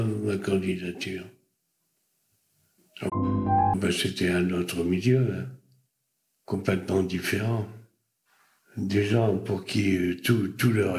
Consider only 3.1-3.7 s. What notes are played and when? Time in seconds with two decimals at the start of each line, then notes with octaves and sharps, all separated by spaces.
3.12 G#1 G2 F3 C6
3.46 G5
3.58 G#5